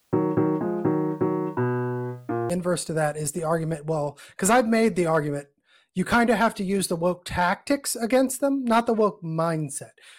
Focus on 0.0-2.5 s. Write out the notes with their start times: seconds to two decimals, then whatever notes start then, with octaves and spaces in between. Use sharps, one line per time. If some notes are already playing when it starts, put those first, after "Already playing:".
0.13 D#3 F#3
0.37 D#3 F#3
0.61 F3 G#3
0.85 D#3 F#3
1.21 D#3 F#3
1.57 B2
2.29 A#2